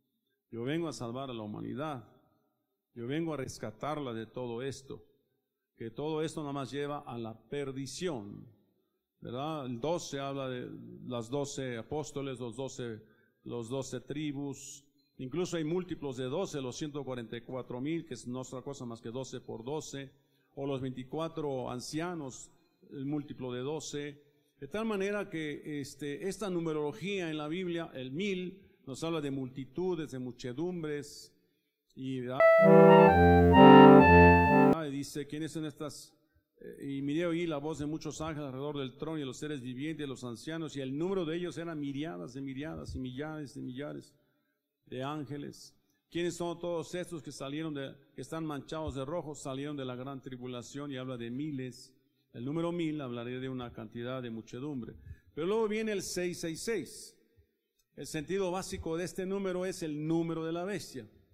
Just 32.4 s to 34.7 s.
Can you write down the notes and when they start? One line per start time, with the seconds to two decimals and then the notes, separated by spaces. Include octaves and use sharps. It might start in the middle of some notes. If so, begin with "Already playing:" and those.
Already playing: E5
32.61 E3 G3
32.89 A#5
32.98 A5
33.07 F2 G5
33.53 D3 G3 C4 A#5
33.99 F2 A5
34.44 D3 G3 C4